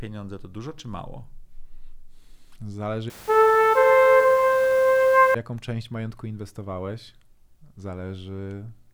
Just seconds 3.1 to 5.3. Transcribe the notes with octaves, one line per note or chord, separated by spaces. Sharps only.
A4
C5
C5